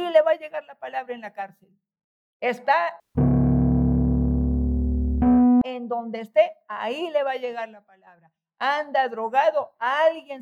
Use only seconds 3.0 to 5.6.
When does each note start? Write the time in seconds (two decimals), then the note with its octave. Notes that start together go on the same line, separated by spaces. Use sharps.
3.17 C#2 C#3 B3
5.22 B3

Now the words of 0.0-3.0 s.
le va a llegar la palabra en la cárcel está